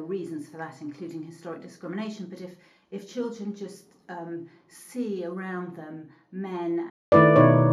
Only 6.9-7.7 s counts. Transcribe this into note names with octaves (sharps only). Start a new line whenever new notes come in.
D#3 A3 E4 B4 D5
B2 D#4 C#5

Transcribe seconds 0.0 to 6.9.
reasons for that, including historic discrimination. But if if children just um, see around them men